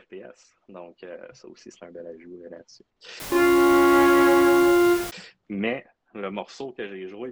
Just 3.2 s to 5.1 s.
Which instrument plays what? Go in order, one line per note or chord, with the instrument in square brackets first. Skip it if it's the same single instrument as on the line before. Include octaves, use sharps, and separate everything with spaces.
[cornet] C#4 [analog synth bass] F4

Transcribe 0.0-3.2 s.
FPS. Donc, euh, ça aussi, c'est un bel ajout là-dessus.